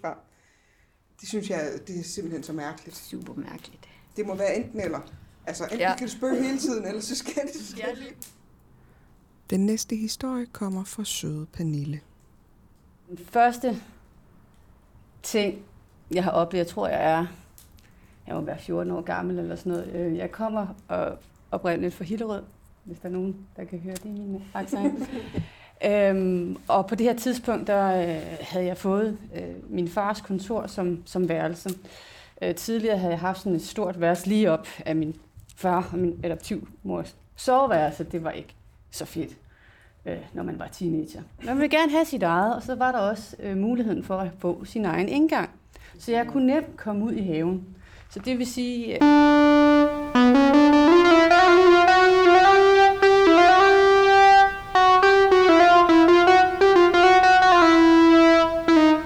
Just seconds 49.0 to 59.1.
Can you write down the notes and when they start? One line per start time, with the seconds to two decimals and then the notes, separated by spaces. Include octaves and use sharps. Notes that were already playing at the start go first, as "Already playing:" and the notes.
49.01 D4
50.15 B3
50.34 C#4
50.53 D4
50.73 D4
50.88 E4
50.92 F4
51.05 F4
51.11 E4
51.31 F4
51.39 F#4
51.48 F4
51.57 F#4
51.67 F4
51.88 F#4
52.25 F4
52.35 F#4
52.45 G4
53.02 G4
53.27 E4
53.38 F4
53.49 F#4
53.60 G4
54.75 F#4
55.03 G4
55.31 F#4
55.49 E4
55.60 F4
55.89 E4
56.08 F4
56.27 F#4
56.61 G4
56.76 F4
56.94 F4
57.03 F#4
57.23 F#4
57.42 F#4
57.52 F4
57.62 E4
58.68 E4
58.76 D#4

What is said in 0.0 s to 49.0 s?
fra? Det synes jeg, det er simpelthen så mærkeligt. Super mærkeligt. Det må være enten eller. Altså, enten Ja. kan det spørge hele tiden, eller så skal det slet Ja. Den næste historie kommer fra søde Pernille. Den første ting, jeg har oplevet, jeg tror jeg er, jeg må være 14 år gammel eller sådan noget. Øh, Jeg kommer og oprindeligt fra Hillerød, hvis der er nogen, der kan høre det i min accent. øhm, og på det her tidspunkt, der øh, havde jeg fået øh, min fars kontor som, som værelse. Øh, tidligere havde jeg haft sådan et stort værelse lige op af min far og min adoptivmors soveværelse, det var ikke så fedt, øh, når man var teenager. Man ville gerne have sit eget, og så var der også øh, muligheden for at få sin egen indgang. Så jeg kunne nemt komme ud i haven. Så det vil sige,